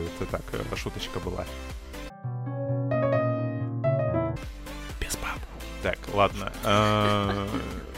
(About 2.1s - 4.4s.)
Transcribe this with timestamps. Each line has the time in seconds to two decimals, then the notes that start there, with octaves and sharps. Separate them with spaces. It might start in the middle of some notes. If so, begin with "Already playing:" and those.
Already playing: G3
2.23 B2
2.46 C#4
2.68 B2
2.91 A#3 D#5
3.02 C#5
3.12 A#2 D#5
3.37 D#4
3.60 A#2
3.83 C#3 E5
3.99 D#5
4.07 E2
4.14 E4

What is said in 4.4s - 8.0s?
Без баб. Так, ладно. Э,